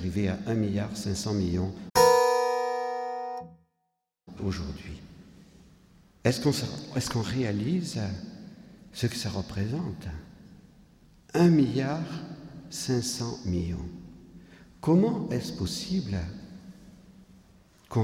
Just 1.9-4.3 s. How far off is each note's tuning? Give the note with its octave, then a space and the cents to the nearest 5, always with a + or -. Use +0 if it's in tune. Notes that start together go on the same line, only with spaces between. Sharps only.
B3 +0 A#4 +0